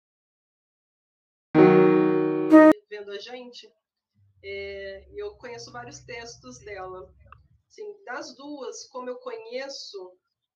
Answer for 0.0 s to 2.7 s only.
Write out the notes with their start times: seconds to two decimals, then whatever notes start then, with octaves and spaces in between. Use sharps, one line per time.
1.55 D#3 F#3
2.51 D#4